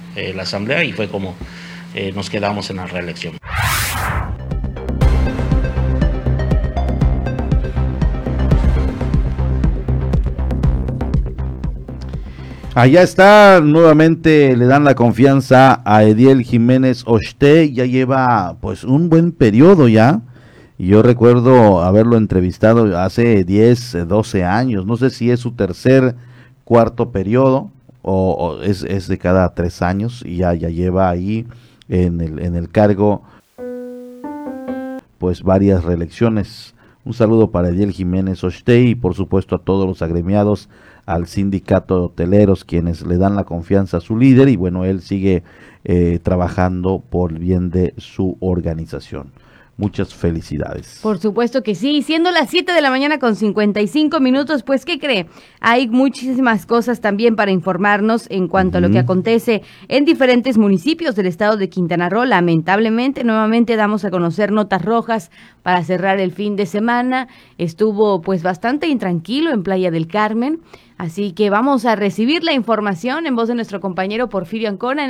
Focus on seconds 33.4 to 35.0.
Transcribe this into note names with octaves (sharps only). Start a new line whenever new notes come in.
B3
D4
C4
C4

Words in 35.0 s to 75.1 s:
pues varias reelecciones. Un saludo para Ediel Jiménez Oste y por supuesto a todos los agremiados al sindicato de hoteleros, quienes le dan la confianza a su líder y bueno, él sigue eh, trabajando por bien de su organización. Muchas felicidades. Por supuesto que sí. Siendo las 7 de la mañana con 55 minutos, pues ¿qué cree? Hay muchísimas cosas también para informarnos en cuanto a lo que acontece en diferentes municipios del estado de Quintana Roo. Lamentablemente, nuevamente damos a conocer notas rojas para cerrar el fin de semana. Estuvo pues bastante intranquilo en Playa del Carmen. Así que vamos a recibir la información en voz de nuestro compañero Porfirio Ancona en